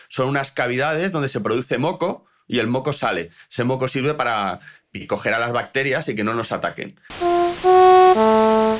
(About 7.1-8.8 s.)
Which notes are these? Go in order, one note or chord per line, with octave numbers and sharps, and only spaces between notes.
F4
F#4
A3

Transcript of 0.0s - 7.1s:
Son unas cavidades donde se produce moco y el moco sale. Ese moco sirve para coger a las bacterias y que no nos ataquen.